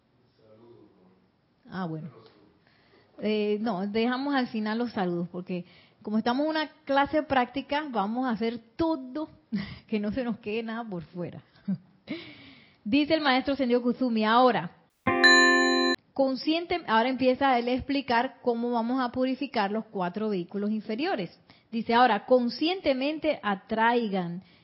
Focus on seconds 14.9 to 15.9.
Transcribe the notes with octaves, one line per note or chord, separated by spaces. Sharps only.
C4 F4 G4
A6